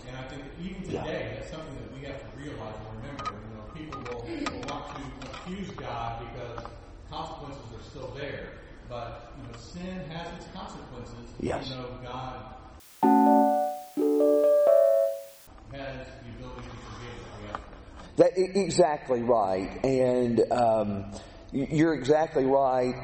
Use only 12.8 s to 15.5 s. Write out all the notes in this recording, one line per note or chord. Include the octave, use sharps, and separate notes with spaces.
A3 C#4 F#4 F#5 A5
D5 F#5
D4 F#4 A4
D5
D5
C#5 E5